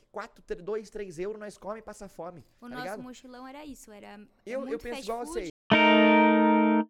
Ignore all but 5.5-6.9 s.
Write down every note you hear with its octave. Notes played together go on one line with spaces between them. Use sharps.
A3 D#4 A#4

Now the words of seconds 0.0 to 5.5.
4, 2, 3 euros, nós come e passa fome. O tá nosso ligado? mochilão era isso, era Eu- eu muito penso fast igual a food vocês.